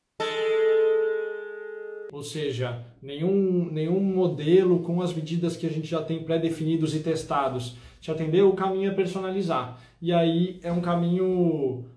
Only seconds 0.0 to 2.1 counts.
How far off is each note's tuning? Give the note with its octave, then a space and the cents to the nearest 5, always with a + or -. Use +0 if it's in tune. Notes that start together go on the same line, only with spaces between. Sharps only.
G#3 +0 A4 +0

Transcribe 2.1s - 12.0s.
ou seja, nenhum, nenhum modelo com as medidas que a gente já tem pré-definidos e testados te atender, o caminho é personalizar. E aí é um caminho